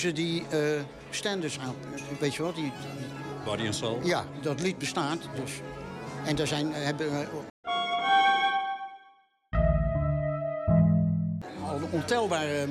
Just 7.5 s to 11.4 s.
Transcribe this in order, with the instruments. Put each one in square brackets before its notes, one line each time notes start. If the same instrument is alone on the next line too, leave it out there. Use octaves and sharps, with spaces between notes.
[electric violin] F5 C#6
G5 C#6
[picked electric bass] A1 D2 [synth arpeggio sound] D#5 E5
[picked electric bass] D3
G#2 E3 G#3